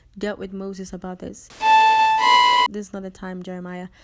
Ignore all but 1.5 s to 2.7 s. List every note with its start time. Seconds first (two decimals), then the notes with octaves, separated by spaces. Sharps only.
1.63 A5
2.21 B5 C6